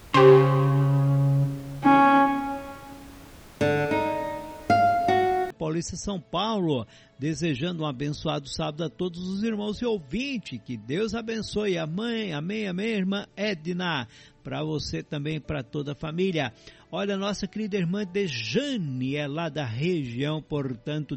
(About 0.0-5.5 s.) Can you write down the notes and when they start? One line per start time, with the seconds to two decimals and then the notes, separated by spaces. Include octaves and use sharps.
0.14 C#3 G4 C5
1.84 C#4
3.61 D3
3.91 D#4
4.70 F5
5.08 F#4